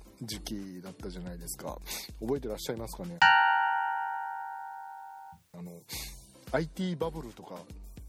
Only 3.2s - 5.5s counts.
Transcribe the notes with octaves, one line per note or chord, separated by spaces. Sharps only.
G5 A5 A#5 F6 F#6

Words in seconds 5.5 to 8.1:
あの IT バブルとか